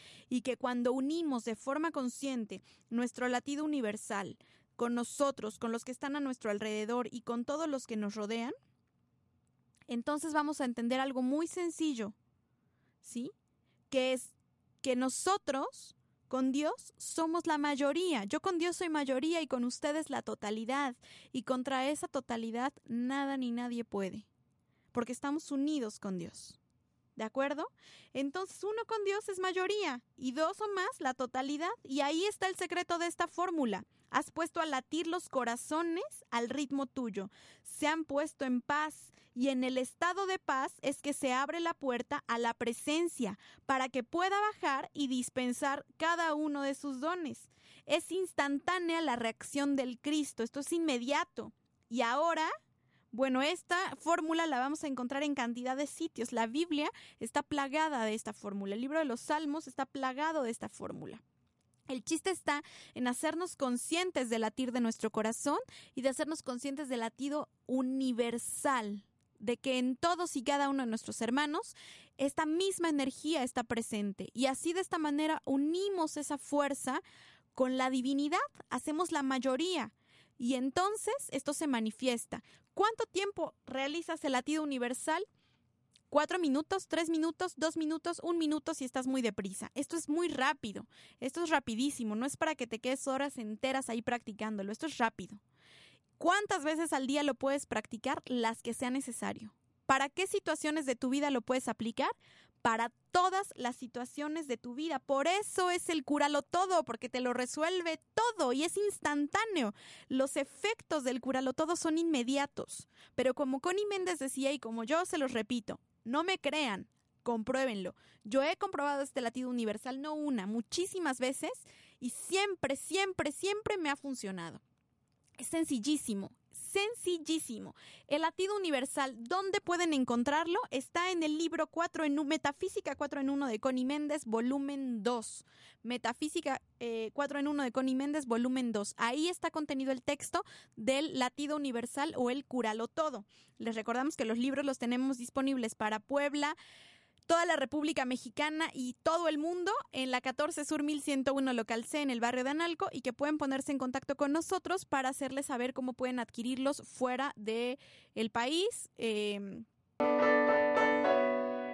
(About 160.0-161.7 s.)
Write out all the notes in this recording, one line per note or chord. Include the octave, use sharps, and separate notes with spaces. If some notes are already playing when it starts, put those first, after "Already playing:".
Already playing: B3 D4 A4 D5
B3 D4 A4 D5
B3 D4 A4 D5
B3 D4 A4 D5
B3 F#4 C#5 E5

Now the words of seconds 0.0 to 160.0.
Y que cuando unimos de forma consciente nuestro latido universal con nosotros, con los que están a nuestro alrededor y con todos los que nos rodean, entonces vamos a entender algo muy sencillo ¿sí? Que es que nosotros con Dios somos la mayoría. Yo con Dios soy mayoría y con ustedes la totalidad. Y contra esa totalidad nada ni nadie puede. Porque estamos unidos con Dios. ¿De acuerdo? Entonces uno con Dios es mayoría y dos o más la totalidad. Y ahí está el secreto de esta fórmula. Has puesto a latir los corazones al ritmo tuyo. Se han puesto en paz y en el estado de paz es que se abre la puerta a la presencia para que pueda bajar y dispensar cada uno de sus dones. Es instantánea la reacción del Cristo. Esto es inmediato. Y ahora bueno, esta fórmula la vamos a encontrar en cantidad de sitios. La Biblia está plagada de esta fórmula. El libro de los Salmos está plagado de esta fórmula. El chiste está en hacernos conscientes del latir de nuestro corazón y de hacernos conscientes del latido universal, de que en todos y cada uno de nuestros hermanos esta misma energía está presente. Y así de esta manera unimos esa fuerza con la divinidad, hacemos la mayoría. Y entonces esto se manifiesta. ¿Cuánto tiempo realizas el latido universal? Cuatro minutos, tres minutos, dos minutos, un minuto si estás muy deprisa. Esto es muy rápido, esto es rapidísimo, no es para que te quedes horas enteras ahí practicándolo, esto es rápido. ¿Cuántas veces al día lo puedes practicar? Las que sea necesario. ¿Para qué situaciones de tu vida lo puedes aplicar? Para todas las situaciones de tu vida. Por eso es el curalo todo, porque te lo resuelve todo y es instantáneo. Los efectos del curalo todo son inmediatos. Pero como Connie Méndez decía y como yo se los repito, no me crean, compruébenlo. Yo he comprobado este latido universal no una, muchísimas veces y siempre, siempre, siempre me ha funcionado. Es sencillísimo, sencillísimo. El latido universal, ¿dónde pueden encontrarlo? Está en el libro 4 en Metafísica 4 en 1 de Connie Méndez, volumen 2. Metafísica 4 eh, en 1 de Connie Méndez, volumen 2. Ahí está contenido el texto del latido universal o el curalo todo. Les recordamos que los libros los tenemos disponibles para Puebla, toda la República Mexicana y todo el mundo en la 14 Sur 1101 Local C en el barrio de Analco y que pueden ponerse en contacto con nosotros para hacerles saber cómo pueden adquirirlos fuera del el país. Em,